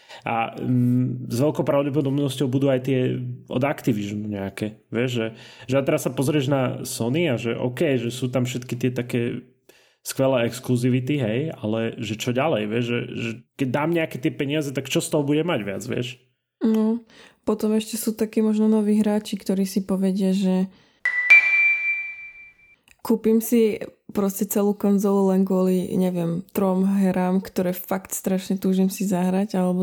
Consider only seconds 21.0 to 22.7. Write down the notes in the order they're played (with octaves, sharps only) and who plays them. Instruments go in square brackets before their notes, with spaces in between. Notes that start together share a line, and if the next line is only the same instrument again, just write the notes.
[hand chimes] B6
D7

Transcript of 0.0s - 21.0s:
A mm, s veľkou pravdepodobnosťou budú aj tie od Activision nejaké, vieš, že, že a teraz sa pozrieš na Sony a že OK, že sú tam všetky tie také skvelé exkluzivity, hej, ale že čo ďalej, vieš, že, že keď dám nejaké tie peniaze, tak čo z toho bude mať viac, vieš? No, potom ešte sú takí možno noví hráči, ktorí si povedia, že